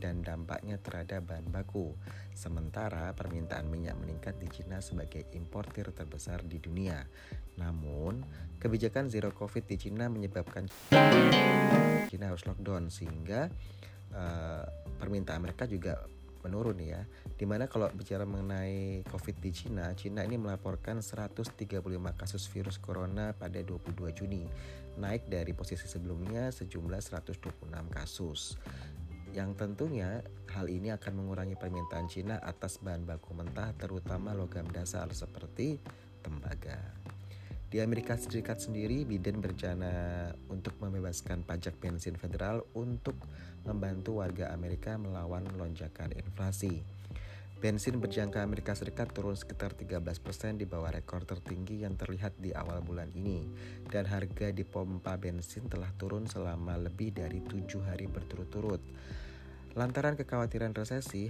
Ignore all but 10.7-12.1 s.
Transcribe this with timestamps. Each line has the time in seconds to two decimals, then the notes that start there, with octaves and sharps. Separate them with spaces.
10.92 E2 D3 G#3 C4 C#4 D#4 B4 G5
11.12 B1 D#3 A3 C4 D#4 F#4 C5 D5
11.32 C#3 G3 G#3 B3 A4 F#5 G5
11.71 A#2 D#3 A#3